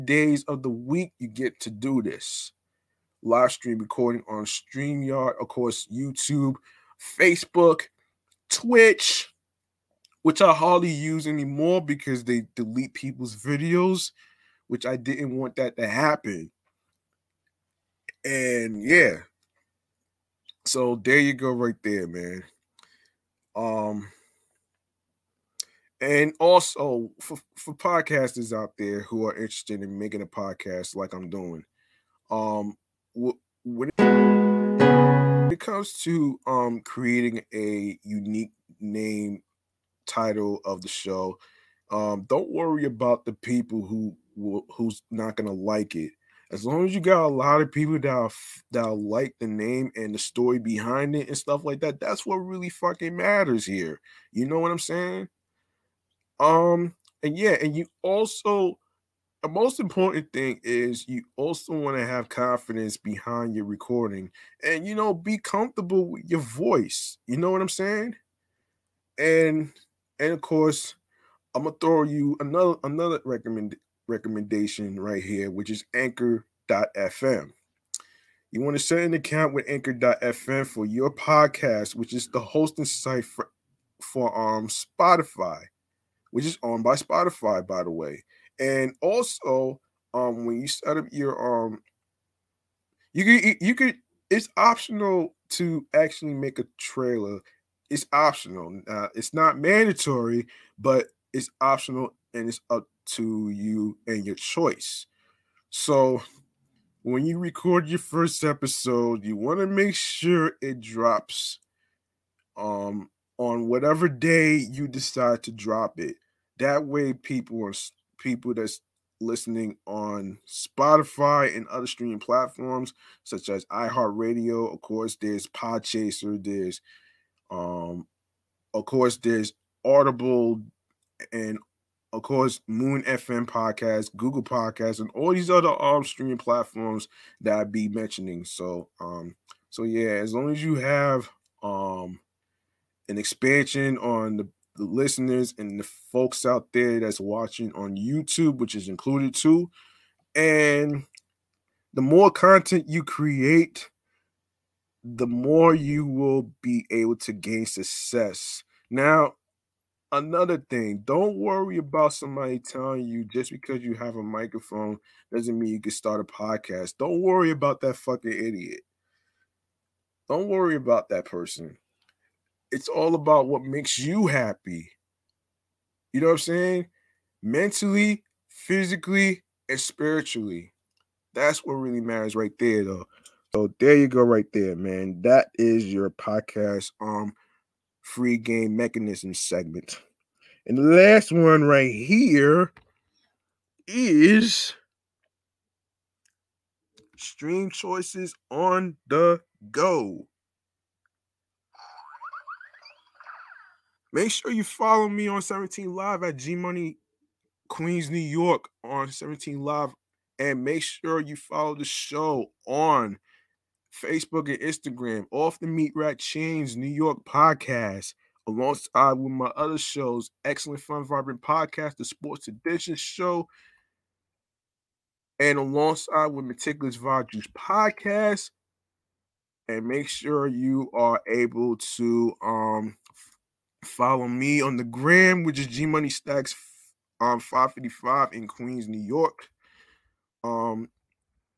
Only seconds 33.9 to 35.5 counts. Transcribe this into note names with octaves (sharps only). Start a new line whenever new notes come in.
G#3 B3 F#4
C#3 B3 G#4